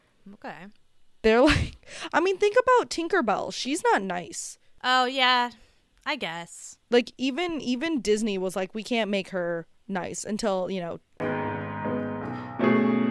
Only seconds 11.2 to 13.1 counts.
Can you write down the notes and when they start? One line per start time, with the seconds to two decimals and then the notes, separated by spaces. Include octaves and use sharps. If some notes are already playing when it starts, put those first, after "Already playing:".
Already playing: G#1 G#2 G#3 B3
11.44 G#1
11.82 G#2 G#3 B3
12.21 B1
12.59 B2 A3 C#4 G#4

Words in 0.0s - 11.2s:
Okay. They're like I mean think about Tinkerbell. She's not nice. Oh yeah, I guess. Like even even Disney was like we can't make her nice until, you know,